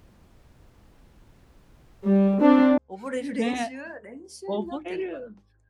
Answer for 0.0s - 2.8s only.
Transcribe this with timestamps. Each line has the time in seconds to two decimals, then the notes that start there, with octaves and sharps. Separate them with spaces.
2.05 G3
2.42 C4 D4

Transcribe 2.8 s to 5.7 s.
溺れる練習、練習溺れってるる。